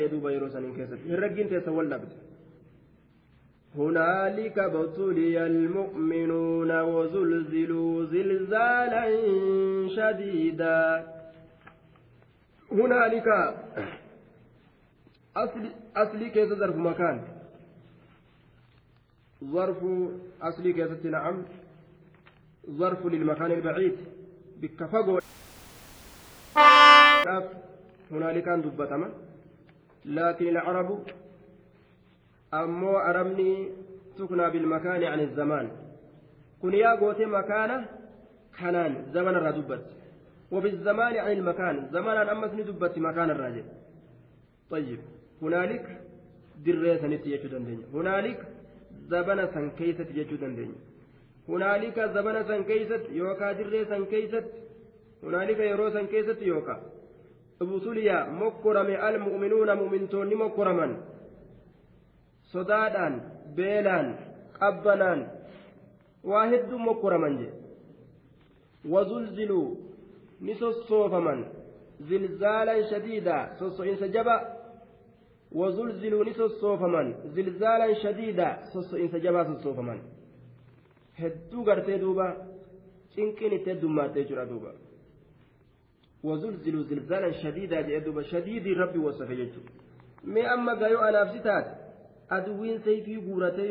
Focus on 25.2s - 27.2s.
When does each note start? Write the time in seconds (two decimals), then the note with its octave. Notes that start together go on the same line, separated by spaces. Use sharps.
26.56 C4 D4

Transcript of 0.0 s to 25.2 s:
jee duuba yeroo saniin keessatti herreggiin teessa wal dhabde هنالك ابتلي المؤمنون وزلزلوا زلزالا شديدا هنالك أصلي أصلي كيف ظرف مكان؟ ظرف أصلي كيف نعم. ظرف للمكان البعيد. بكفقوا